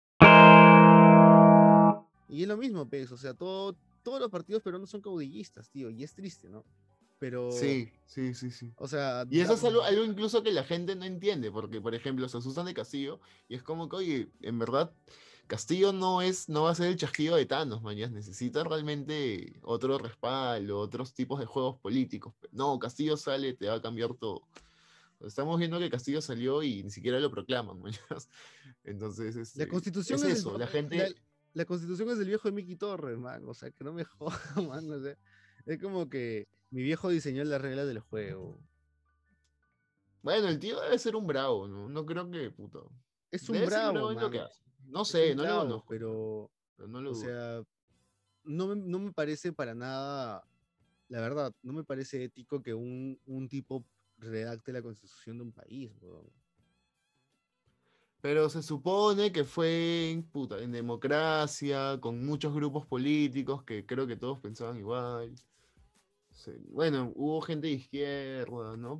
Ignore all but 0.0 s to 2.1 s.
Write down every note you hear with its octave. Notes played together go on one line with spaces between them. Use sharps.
E3 G#3 A#4 C5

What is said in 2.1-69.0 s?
y es lo mismo, pues, o sea, todo, todos los partidos peruanos son caudillistas, tío, y es triste, ¿no? Pero, Sí, sí, sí, sí. o sea... Y eso es algo, algo incluso que la gente no entiende, porque, por ejemplo, se asustan de Castillo y es como que, oye, en verdad, Castillo no es, no va a ser el chasquido de Thanos, mañana. Necesita realmente otro respaldo, otros tipos de juegos políticos. No, Castillo sale, te va a cambiar todo. Estamos viendo que Castillo salió y ni siquiera lo proclaman, mañas. Entonces, este, La constitución es es, eso, el- la gente... La, la constitución es del viejo de Miki Torres, man. O sea, que no me joda, man. O sea, es como que mi viejo diseñó las reglas del juego. Bueno, el tío debe ser un bravo, ¿no? No creo que, puto. Es un Debe bravo, lo que hace. No sé, no lo bravo, conozco, Pero, pero no lo o sea, no me, no me parece para nada, la verdad, no me parece ético que un, un tipo redacte la constitución de un país, weón. Pero se supone que fue puta, en democracia, con muchos grupos políticos que creo que todos pensaban igual. Sí, Bueno, hubo gente de izquierda, ¿no?